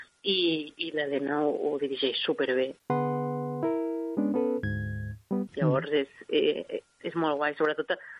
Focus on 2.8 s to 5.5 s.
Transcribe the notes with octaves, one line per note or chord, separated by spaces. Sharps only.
D3 B3 G#4 B4 F#5 C6
E4 A#4
G#3 B3 C#4 D4
B3 C#4 A4 B4
D2 G#2 G#6
G3 B3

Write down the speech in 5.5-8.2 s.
Llavors és, eh, és molt guai, sobretot